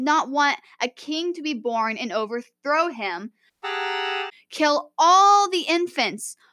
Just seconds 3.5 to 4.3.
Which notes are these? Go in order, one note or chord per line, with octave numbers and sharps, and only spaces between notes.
G4 G#4 F#5 A5 A#5 E6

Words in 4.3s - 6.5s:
kill all the infants